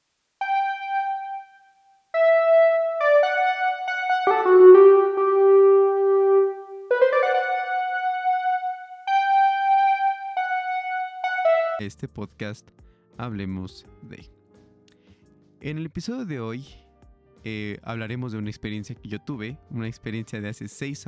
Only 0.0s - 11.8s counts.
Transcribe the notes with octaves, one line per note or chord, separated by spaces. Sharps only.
G5
E5
D5
F#5
F#5
F#5
G4
A4
F#4
F#4
G4
G4
B4
C5
D5
F#5
F#5
G5
F#5
F#5
E5